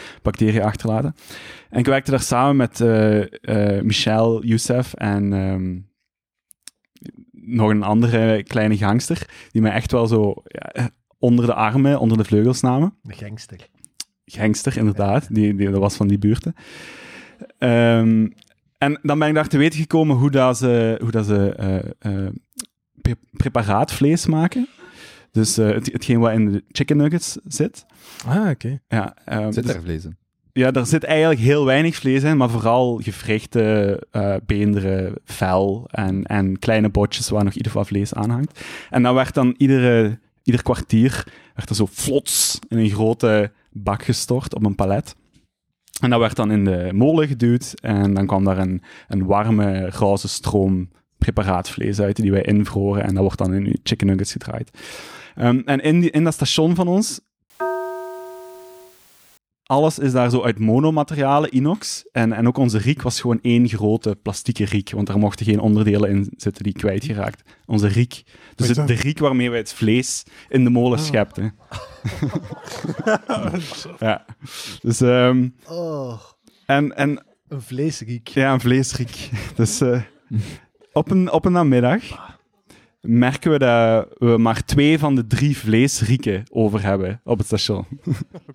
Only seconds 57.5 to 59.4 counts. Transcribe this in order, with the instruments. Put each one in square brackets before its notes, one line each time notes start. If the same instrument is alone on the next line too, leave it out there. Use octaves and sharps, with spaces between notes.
[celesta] F#4 E5 A#5 D#6 G6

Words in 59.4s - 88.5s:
alles is daar zo uit monomaterialen, inox. En, en ook onze riek was gewoon één grote plastieke riek, want er mochten geen onderdelen in zitten die kwijtgeraakt. Onze riek. Dus het, de riek waarmee wij het vlees in de molen schepten. ja. Dus, ehm, Oh, en, en een vleesriek. ja, een vleesriek. Dus eh, op, een, op een namiddag merken we dat we maar twee van de drie vleesrieken over hebben op het station.